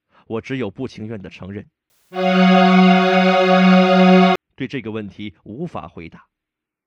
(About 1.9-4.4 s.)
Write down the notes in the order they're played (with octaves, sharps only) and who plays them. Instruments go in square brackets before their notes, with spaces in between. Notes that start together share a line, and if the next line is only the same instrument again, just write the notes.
[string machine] F#3 C#5 F5 F#5 D#6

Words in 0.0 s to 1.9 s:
我只有不情愿的承认，